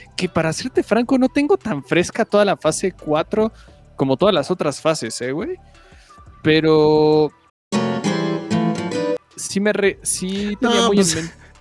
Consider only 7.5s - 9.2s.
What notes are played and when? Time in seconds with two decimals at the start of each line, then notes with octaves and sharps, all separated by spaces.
7.72 F2 C3 A3 F#4 A#4 C#5
8.04 E3 G3 E4 G#4 A#4 C5
8.51 E3 F3 A3
8.75 F#2 F3
8.91 D4 D#4 B4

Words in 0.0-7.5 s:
Que para serte franco, no tengo tan fresca toda la fase 4 como todas las otras fases, ¿eh, güey? Pero